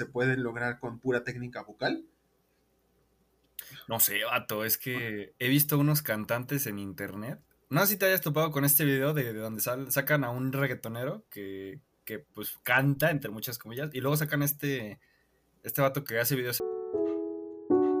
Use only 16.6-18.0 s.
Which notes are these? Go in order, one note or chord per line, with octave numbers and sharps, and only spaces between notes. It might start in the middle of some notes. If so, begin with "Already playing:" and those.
Already playing: F#4 A4
E4 G#4
D4 F#4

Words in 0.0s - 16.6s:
se pueden lograr con pura técnica vocal. No sé, vato, es que he visto unos cantantes en internet. No sé si te hayas topado con este video de, de donde sal- sacan a un reggaetonero que, que, pues canta, entre muchas comillas, y luego sacan este, este vato que hace videos